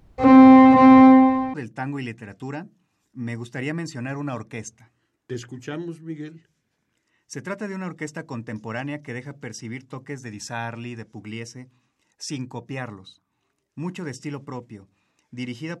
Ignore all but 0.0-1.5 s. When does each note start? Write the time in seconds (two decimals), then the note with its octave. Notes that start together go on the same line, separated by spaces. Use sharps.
0.20 C4
0.77 C4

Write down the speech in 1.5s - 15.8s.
del tango y literatura, me gustaría mencionar una orquesta. ¿Te escuchamos, Miguel? Se trata de una orquesta contemporánea que deja percibir toques de Di Sarli, de Pugliese, sin copiarlos. Mucho de estilo propio, dirigida